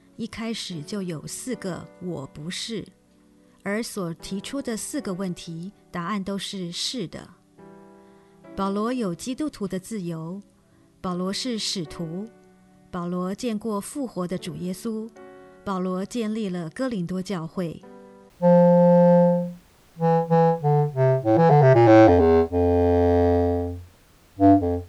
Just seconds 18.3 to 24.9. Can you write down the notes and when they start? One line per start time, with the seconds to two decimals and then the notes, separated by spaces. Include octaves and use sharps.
18.42 F3
19.98 E3
20.30 E3
20.62 D3
20.93 C3
21.25 A2
21.37 E3
21.50 D3
21.62 C3
21.75 A#2
21.87 A2
22.08 F2
22.19 E2
22.50 F2
24.39 G2
24.61 F2